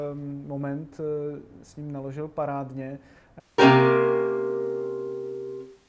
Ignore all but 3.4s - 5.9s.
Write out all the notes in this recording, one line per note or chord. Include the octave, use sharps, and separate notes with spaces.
C3 A#3 C4 C#4 G4 A#4